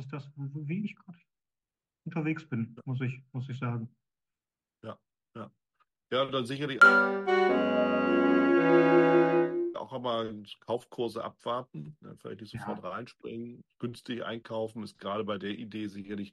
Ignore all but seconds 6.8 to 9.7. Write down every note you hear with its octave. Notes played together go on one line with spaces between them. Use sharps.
G3 B3 G4 C#5 F6
G3 F#4
F#2 G#3 B3 C#4 D#5
F4
E3 D#4 B4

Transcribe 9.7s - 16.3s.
auch mal Kaufkurse abwarten, ne, vielleicht nicht sofort ja. reinspringen. Günstig einkaufen ist gerade bei der Idee sicherlich